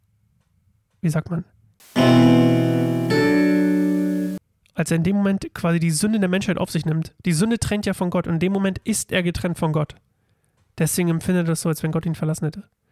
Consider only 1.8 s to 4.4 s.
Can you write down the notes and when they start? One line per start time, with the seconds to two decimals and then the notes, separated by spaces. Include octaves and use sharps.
1.96 B2 E3 B3 C4
3.10 F#3 D4 A4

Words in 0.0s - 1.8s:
wie sagt man,